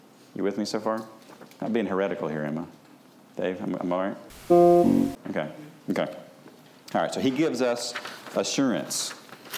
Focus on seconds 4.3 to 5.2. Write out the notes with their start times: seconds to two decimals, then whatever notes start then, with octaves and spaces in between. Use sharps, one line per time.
4.50 F3
4.84 F#1